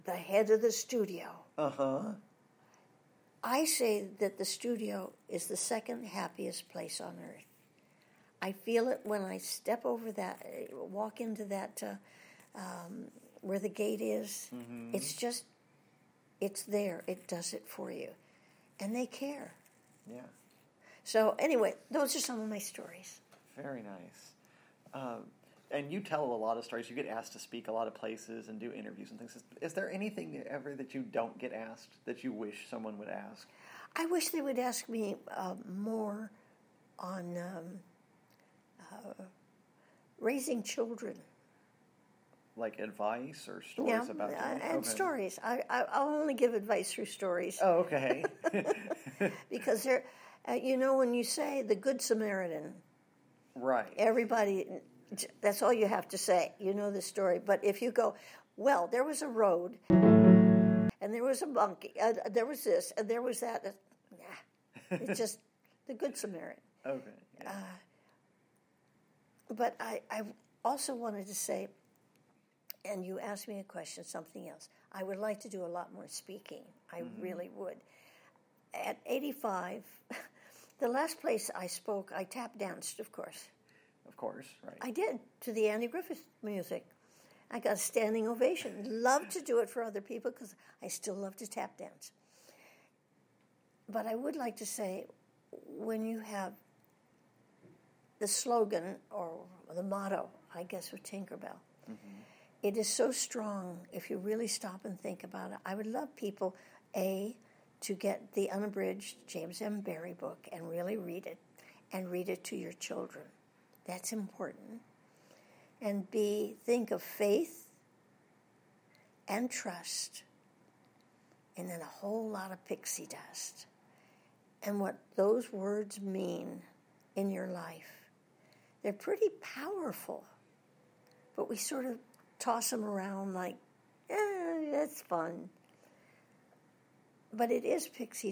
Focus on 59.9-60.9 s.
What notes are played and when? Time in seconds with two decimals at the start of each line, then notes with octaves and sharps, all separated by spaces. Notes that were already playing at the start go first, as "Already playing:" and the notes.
Already playing: E3 F#3
60.02 A2 A3
60.24 F#3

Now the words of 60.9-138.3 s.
and there was a monkey, uh, there was this and there was that, uh, nah, it's just the Good Samaritan. Okay. Yeah. But I, I also wanted to say, and you asked me a question, something else. I would like to do a lot more speaking. I mm-hmm. really would. At 85, the last place I spoke, I tap danced, of course. of course. Right. I did to the Andy Griffith music. I got a standing ovation. Love to do it for other people because I still love to tap dance. But I would like to say when you have the slogan or the motto, I guess, of Tinkerbell, mm-hmm. It is so strong if you really stop and think about it. I would love people, A, to get the unabridged James M. Barrie book and really read it and read it to your children. That's important. And B, think of faith and trust, and then a whole lot of pixie dust. And what those words mean in your life. They're pretty powerful, but we sort of toss them around like, eh, that's fun. But it is pixie